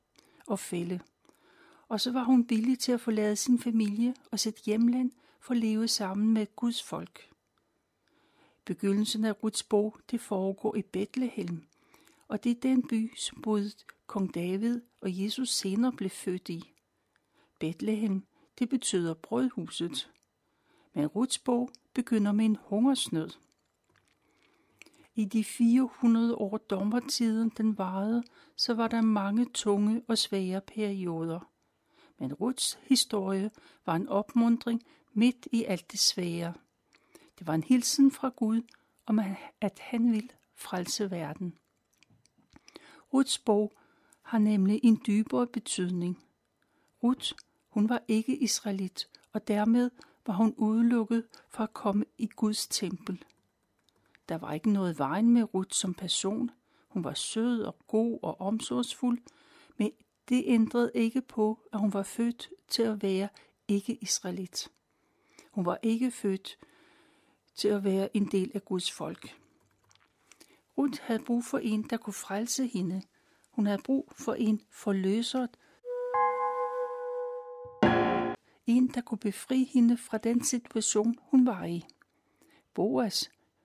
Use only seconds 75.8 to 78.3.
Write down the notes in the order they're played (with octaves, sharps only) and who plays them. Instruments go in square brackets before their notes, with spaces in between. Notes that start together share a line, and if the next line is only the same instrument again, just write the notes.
[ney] B4
[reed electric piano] G#5 C6
[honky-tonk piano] A#1 G#6 [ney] F#5